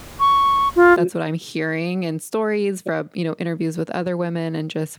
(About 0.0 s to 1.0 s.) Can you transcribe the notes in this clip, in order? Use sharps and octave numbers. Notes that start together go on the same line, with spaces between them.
C#6
F4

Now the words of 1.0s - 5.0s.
that's what I'm hearing in stories from, you know, interviews with other women and just